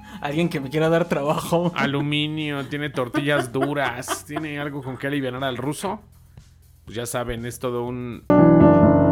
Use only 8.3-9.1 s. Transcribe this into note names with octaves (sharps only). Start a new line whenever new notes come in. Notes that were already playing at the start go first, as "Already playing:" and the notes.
Already playing: B1 D4
E3
F#1 D4
F#1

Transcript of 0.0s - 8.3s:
Alguien que me quiera dar trabajo. aluminio, tiene tortillas duras, tiene algo con que aliviar al ruso. Pues ya saben, es todo un...